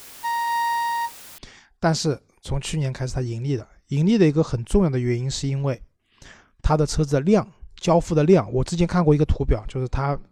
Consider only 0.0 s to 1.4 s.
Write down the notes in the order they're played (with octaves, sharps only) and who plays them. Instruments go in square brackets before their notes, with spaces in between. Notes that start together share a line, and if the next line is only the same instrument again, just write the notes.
[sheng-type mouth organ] A#5